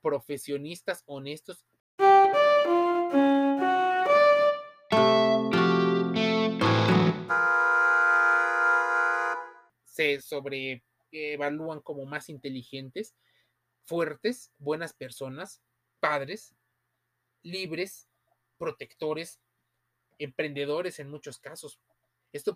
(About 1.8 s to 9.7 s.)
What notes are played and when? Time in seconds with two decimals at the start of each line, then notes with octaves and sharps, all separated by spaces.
2.00 G4
2.35 D5
2.67 F4
3.11 C#4
3.59 F#4
4.08 D5
4.92 C3 A3 E5
5.53 F3 F#4 G4
6.16 A3
6.61 A2 E3 F#4 B4 C5
6.88 D3 E3 F#3 G#3 B3
7.29 F4 G#4 A#4 B4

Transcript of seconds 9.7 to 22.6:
se sobreevalúan como más inteligentes, fuertes, buenas personas, padres, libres, protectores, emprendedores en muchos casos. Esto